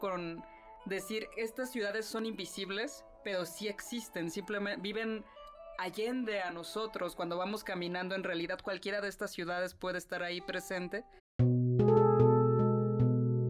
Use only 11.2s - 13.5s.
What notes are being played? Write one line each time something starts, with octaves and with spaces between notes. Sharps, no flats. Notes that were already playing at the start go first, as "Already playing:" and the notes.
B2
G#3 G#4
A4
G#4
B2 A4
G#3
B2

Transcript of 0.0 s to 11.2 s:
con decir, estas ciudades son invisibles, pero sí existen, simplemente viven allende a nosotros. Cuando vamos caminando, en realidad cualquiera de estas ciudades puede estar ahí presente